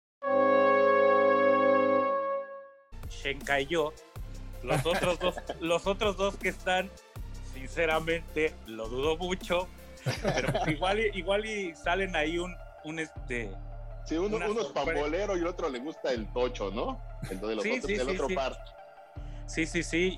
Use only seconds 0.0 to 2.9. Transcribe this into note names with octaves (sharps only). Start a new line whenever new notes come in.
G#2 C4 C#5